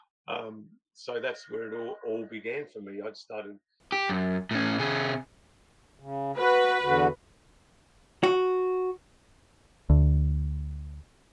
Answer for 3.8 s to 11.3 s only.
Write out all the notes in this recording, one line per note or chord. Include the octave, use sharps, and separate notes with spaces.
G4
F#2
A2 C#4
C3 G#4
C#3
F#4 B4
E2 D3 F#4
F#4
D2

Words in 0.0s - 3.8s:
Um, so that's where it all, all began for me. I started